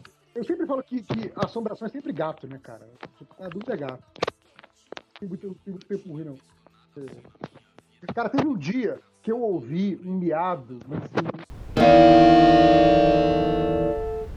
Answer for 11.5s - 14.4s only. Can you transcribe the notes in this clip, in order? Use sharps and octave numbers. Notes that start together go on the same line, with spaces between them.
E2 D#3 A4 F5